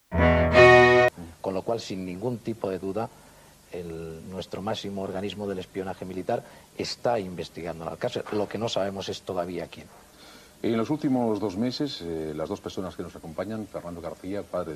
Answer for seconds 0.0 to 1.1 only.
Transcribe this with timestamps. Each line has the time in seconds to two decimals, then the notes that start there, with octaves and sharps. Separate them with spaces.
0.17 E2 B2
0.51 B2 F#4 D#5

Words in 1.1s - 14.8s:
Mm. Con lo cual, sin ningún tipo de duda, nuestro máximo organismo del espionaje militar está investigando al Alcácer. Lo que no sabemos es todavía quién. En los últimos dos meses, eh, las dos personas que nos acompañan, Fernando García, padre